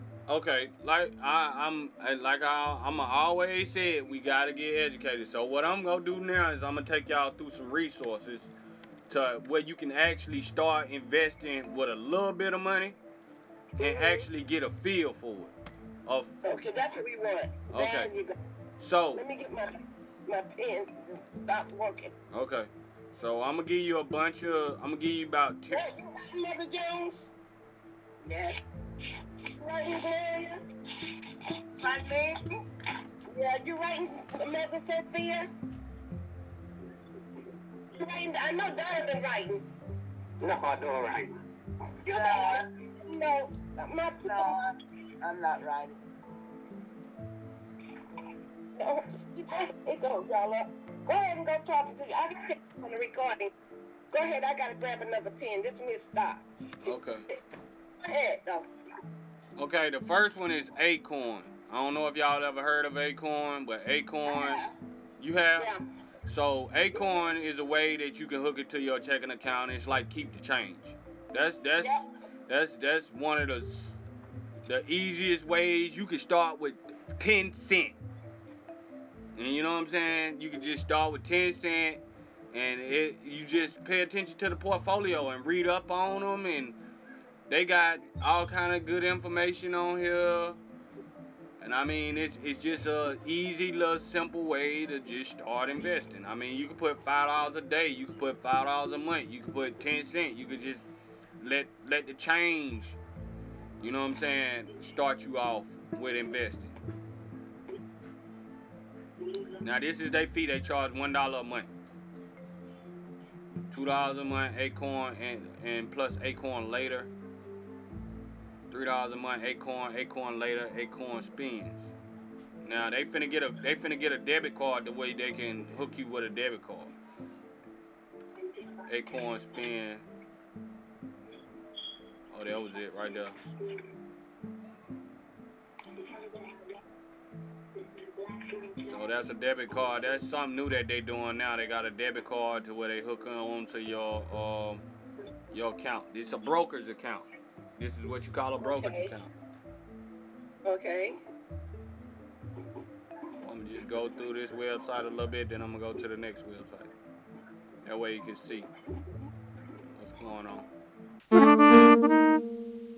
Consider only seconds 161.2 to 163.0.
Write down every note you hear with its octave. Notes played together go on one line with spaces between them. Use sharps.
A3 F4
C#4
D4
D4
A#3
D4
D#4